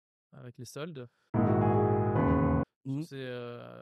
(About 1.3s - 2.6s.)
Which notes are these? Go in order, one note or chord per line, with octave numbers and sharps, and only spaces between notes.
A#1 G#2 D#3 G#3 E4
F#4
G#4
G#4
E1 D#2 C#3 B4